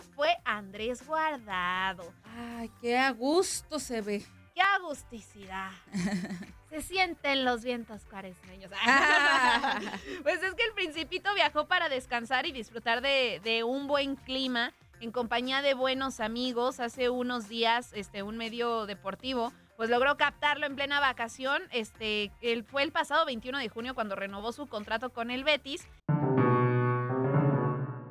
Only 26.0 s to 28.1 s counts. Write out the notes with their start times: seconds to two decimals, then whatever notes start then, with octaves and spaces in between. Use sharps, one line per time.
26.09 D3
26.22 C3
26.38 B2
27.09 C3
27.24 C#3
27.34 D3
27.38 C#3
27.53 B2